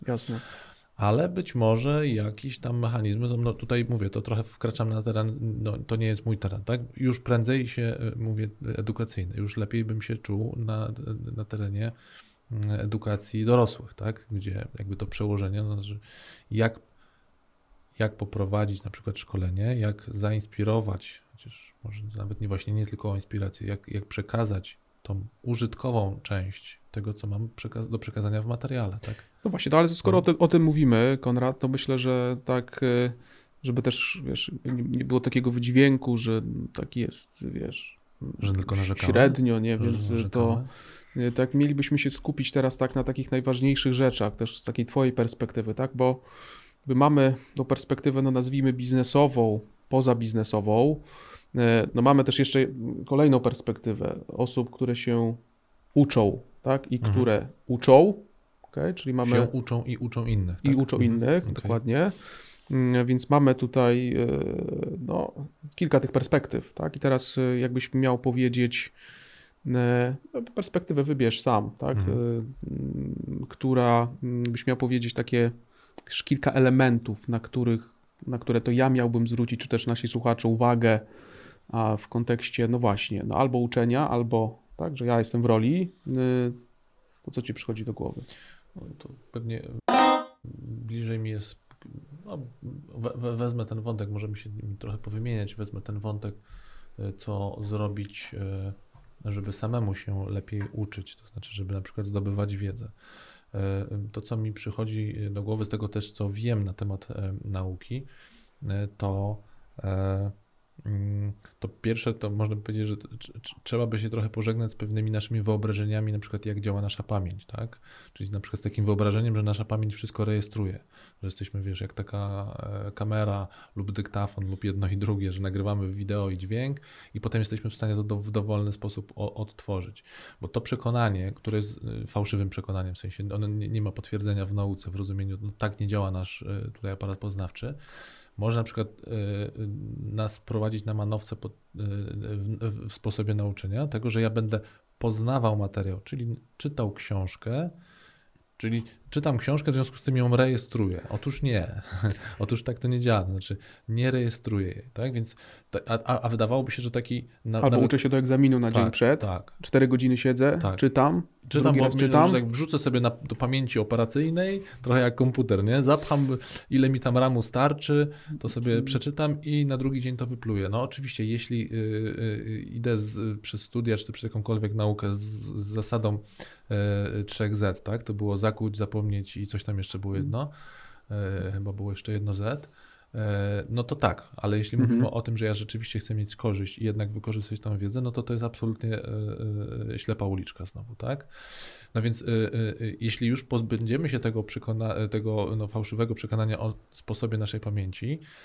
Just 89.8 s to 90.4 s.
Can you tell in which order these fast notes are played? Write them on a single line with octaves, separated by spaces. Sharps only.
B3 C4 D#4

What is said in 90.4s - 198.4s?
bliżej mi jest, no, we, wezmę ten wątek, możemy się trochę powymieniać, wezmę ten wątek, e, co zrobić, żeby samemu się lepiej uczyć, to znaczy, żeby na przykład zdobywać wiedzę. E, to, co mi przychodzi do głowy z tego też, co wiem na temat nauki, to Mm, to pierwsze to można powiedzieć, że trzeba by się trochę pożegnać z pewnymi naszymi wyobrażeniami, na przykład jak działa nasza pamięć, tak? Czyli na przykład z takim wyobrażeniem, że nasza pamięć wszystko rejestruje, że jesteśmy, wiesz, jak taka e, kamera lub dyktafon lub jedno i drugie, że nagrywamy wideo i dźwięk i potem jesteśmy w stanie to w dowolny sposób odtworzyć. Bo to przekonanie, które jest e, fałszywym przekonaniem, w sensie ono nie ma potwierdzenia w nauce, w rozumieniu, no tak nie działa nasz e, tutaj aparat poznawczy, może na przykład y, y, nas prowadzić na manowce y, w sposobie nauczenia, tego, że ja będę poznawał materiał, czyli czytał książkę, czyli czytam książkę, w związku z tym ją rejestruję. Otóż nie. Otóż tak to nie działa. Znaczy, nie rejestruję jej, tak? Więc, a, a wydawałoby się, że taki... Na, Albo nawet... uczę się do egzaminu na tak, dzień przed, tak. cztery godziny siedzę, tak. czytam, Czytam, bo czytam. tak wrzucę sobie na, do pamięci operacyjnej, trochę jak komputer, nie? Zapcham, ile mi tam ramu starczy, to sobie przeczytam i na drugi dzień to wypluję. No oczywiście, jeśli y, y, idę z, przez studia, czy przez jakąkolwiek naukę z, z zasadą y, 3Z, tak? To było zakuć, zapomnieć i coś tam jeszcze było jedno. Y, chyba było jeszcze jedno Z E, no to tak, ale jeśli mhm. mówimy o tym, że ja rzeczywiście chcę mieć korzyść i jednak wykorzystać tę wiedzę, no to to jest absolutnie e, e, ślepa uliczka znowu, tak? No więc jeśli już pozbędziemy się tego, przekona- tego no, fałszywego przekonania o sposobie naszej pamięci,